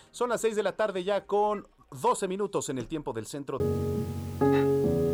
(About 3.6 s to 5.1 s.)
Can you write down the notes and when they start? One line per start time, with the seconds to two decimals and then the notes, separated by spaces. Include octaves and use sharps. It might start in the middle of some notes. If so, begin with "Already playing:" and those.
Already playing: F#1 E2 G#4
3.97 F#1
4.41 C#3 G#4
4.84 E2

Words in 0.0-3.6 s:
Son las 6 de la tarde ya con 12 minutos en el tiempo del centro